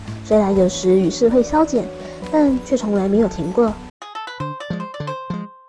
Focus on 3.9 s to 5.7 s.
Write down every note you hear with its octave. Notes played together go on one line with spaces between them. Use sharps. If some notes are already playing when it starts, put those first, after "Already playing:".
G#4
A4
B4
D3 C5
D5
F3 G#3
C5
D5
D3
C5
F3 G#3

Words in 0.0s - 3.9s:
虽然有时雨势会稍减，但却从来没有停过，